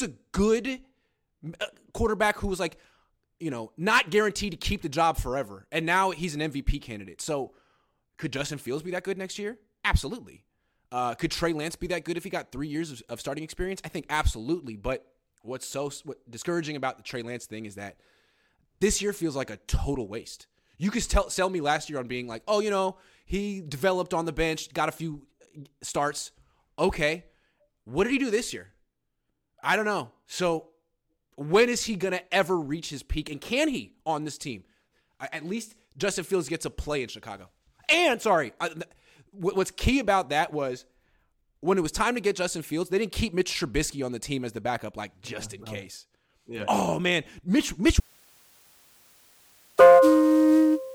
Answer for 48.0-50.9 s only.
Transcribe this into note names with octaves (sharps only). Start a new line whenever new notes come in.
A4 C5 F5 C6
D#4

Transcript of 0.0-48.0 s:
a good uh, quarterback who was like, you know, not guaranteed to keep the job forever. And now he's an MVP candidate. So could Justin Fields be that good next year? Absolutely. Uh, could Trey Lance be that good if he got three years of, of starting experience? I think absolutely. But what's so what discouraging about the Trey Lance thing is that– this year feels like a total waste. You could tell, sell me last year on being like, oh, you know, he developed on the bench, got a few starts. Okay. What did he do this year? I don't know. So when is he going to ever reach his peak? And can he on this team? At least Justin Fields gets a play in Chicago. And sorry, what's key about that was when it was time to get Justin Fields, they didn't keep Mitch Trubisky on the team as the backup, like just in case. Yeah. Oh man, Mitch Mitch